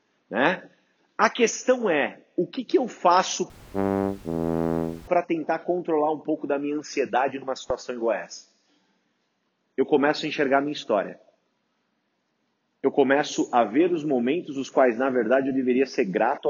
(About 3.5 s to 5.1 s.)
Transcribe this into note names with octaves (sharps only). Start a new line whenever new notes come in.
G2
E2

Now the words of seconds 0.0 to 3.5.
né? A questão é, o que, que eu faço